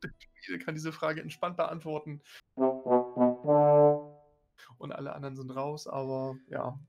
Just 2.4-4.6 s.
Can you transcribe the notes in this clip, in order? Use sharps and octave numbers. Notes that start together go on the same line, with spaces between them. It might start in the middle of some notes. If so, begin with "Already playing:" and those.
C3
B2
B2
D3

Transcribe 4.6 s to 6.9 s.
und alle anderen sind raus, aber ja.